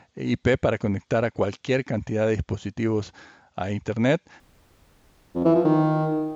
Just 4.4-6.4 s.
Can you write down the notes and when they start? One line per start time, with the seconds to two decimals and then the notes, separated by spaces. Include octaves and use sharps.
5.35 F2
5.45 E3
5.55 F3
5.65 D#3